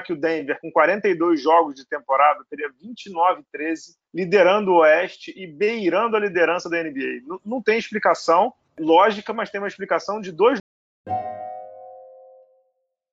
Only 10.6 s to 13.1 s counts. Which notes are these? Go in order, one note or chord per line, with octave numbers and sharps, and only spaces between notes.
C5 D#5 F5 F#5